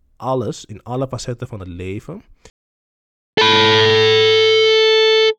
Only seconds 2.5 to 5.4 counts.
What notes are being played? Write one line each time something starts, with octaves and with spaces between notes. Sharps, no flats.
A4 B5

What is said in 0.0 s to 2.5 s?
alles, in alle facetten van het leven,